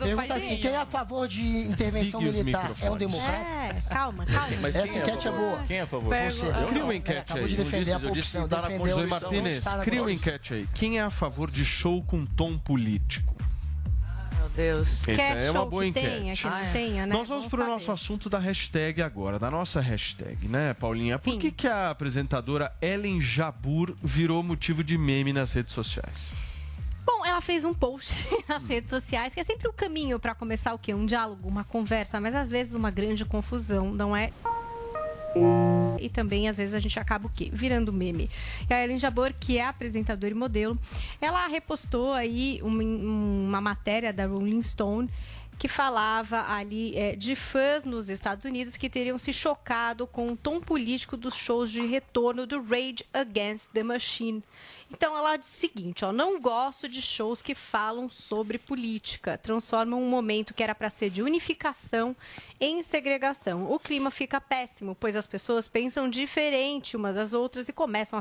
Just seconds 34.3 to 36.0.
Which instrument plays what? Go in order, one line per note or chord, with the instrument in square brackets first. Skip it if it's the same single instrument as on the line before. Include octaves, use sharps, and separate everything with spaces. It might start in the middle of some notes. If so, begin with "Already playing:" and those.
[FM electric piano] A#4
D#5
[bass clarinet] A#2 [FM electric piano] F3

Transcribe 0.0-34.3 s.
do Pergunta assim, quem é a favor de intervenção Desligue os militar? É um democrata? É, calma, calma. Mas Essa é enquete é boa. Quem é a favor? Você. Cria uma enquete aí. de Não defender a eu disse que corrupção. Martinez, cria uma enquete aí. Quem é a favor de show com tom político? Meu Deus. Essa Quer é uma boa que enquete. tenha, que não Ah, é. tenha, né? Nós vamos para o nosso assunto da hashtag agora, da nossa hashtag, né, Paulinha? Por Sim. que, que a apresentadora Ellen Jabur virou motivo de meme nas redes sociais? Bom, ela fez um post nas redes sociais, que é sempre o caminho para começar o quê? Um diálogo, uma conversa, mas às vezes uma grande confusão, não é?